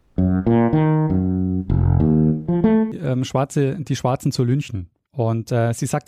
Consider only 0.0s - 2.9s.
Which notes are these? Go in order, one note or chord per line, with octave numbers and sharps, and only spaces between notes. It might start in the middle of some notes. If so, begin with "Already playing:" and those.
F#2
A#2
D#3
F#2
F1
D#2
F3
A3